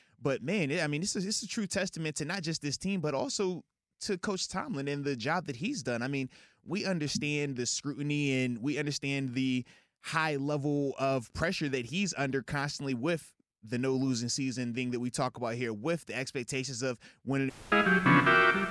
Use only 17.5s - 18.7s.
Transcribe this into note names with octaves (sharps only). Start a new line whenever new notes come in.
G#3 E4 G#4 D#5 F5
F#3 G4
C#3 E3 F3 B3 C#4 D4
F4 F#4 A#4 E5 G5 D6
G3